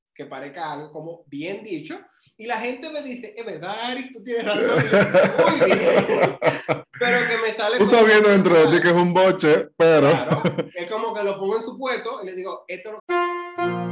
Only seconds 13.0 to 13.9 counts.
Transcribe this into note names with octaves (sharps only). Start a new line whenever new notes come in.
F4
A#2 F3 F4